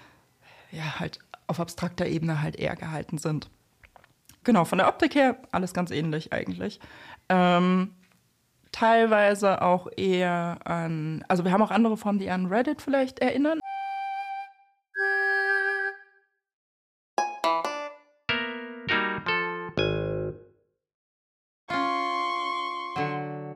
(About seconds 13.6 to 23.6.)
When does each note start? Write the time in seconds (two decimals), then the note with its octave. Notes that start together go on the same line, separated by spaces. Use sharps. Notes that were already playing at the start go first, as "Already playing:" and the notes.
13.62 G5
14.96 G4 G6 G#6
17.18 G#5
17.44 E3
17.65 D4
18.29 A#3 B3 A#4 E5
18.89 G3 A#3 D#4 F#4 A#4
19.26 F3 A4
19.78 G#1 G#5
21.70 C#4 F4 C6 C#6
22.96 D3 F#3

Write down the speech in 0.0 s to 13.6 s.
ja halt auf abstrakter Ebene halt eher gehalten sind. Genau, von der Optik her alles ganz ähnlich eigentlich. Ähm, teilweise auch eher an, also wir haben auch andere Formen, die an Reddit vielleicht erinnern